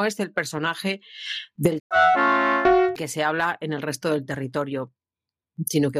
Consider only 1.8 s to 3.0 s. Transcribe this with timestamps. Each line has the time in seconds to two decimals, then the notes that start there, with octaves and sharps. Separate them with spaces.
1.93 E5 F#5
2.16 A3 C#4 F4
2.65 F#4 F5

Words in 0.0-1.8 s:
es el personaje del